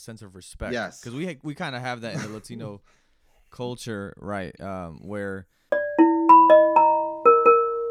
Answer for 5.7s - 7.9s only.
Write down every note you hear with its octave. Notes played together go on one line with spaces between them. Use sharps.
D5
E4
B5
D#5
A#5
A#4
A#4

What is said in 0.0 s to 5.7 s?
sense of respect. Yes. Because we ha- we kind of have that in the Latino culture, right? Um, where